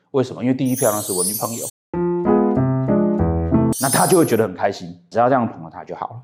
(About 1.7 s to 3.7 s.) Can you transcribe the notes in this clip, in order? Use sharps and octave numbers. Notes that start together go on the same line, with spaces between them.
F3
G#3 B3 F4 G#4
C3
F3 G#3 D4
E2
C3 E3 A3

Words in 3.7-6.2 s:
那他就会觉得很开心，只要这样捧着他就好了。